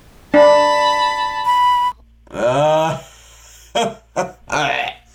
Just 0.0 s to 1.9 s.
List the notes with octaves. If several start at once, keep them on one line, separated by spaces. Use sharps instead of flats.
D4 A5 B5
B5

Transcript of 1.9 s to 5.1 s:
Ah.